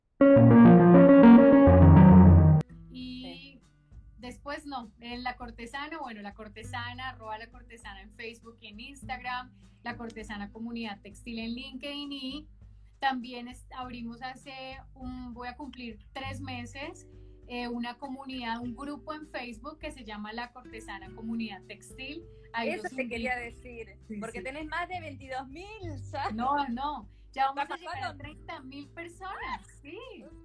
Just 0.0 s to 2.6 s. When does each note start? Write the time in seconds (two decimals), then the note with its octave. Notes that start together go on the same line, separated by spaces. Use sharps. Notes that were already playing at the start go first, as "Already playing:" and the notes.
0.21 C#4
0.36 A#2
0.51 A#3
0.65 F3
0.80 F3
0.94 C#4
1.09 C#4
1.23 A#3
1.38 C#4
1.53 C#4
1.67 F2
1.82 D#3
1.96 F#3
2.11 F2
2.25 D#3